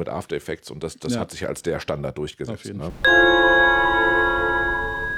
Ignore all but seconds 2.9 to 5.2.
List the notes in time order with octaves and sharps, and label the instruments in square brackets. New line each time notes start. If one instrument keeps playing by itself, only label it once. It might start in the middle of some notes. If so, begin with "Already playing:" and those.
[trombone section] C#4 [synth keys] E4 F4 C5 [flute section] A4 B5 [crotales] G#6